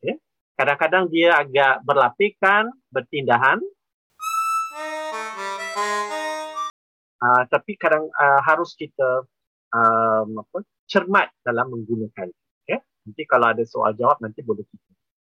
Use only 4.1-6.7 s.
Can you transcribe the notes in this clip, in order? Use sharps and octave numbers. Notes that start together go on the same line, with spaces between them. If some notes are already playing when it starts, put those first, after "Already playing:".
E6
D#4
A3
G3
E5
G#3
D#4
D6